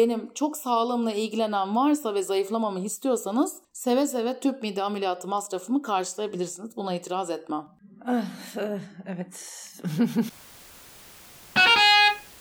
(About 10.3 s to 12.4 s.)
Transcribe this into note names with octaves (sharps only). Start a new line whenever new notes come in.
F#4
A#4
G#4